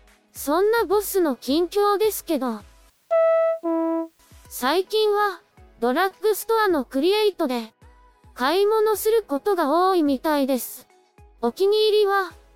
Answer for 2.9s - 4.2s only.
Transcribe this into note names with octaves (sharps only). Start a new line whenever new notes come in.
E5
E4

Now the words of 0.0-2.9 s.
そんなボスの近況ですけど、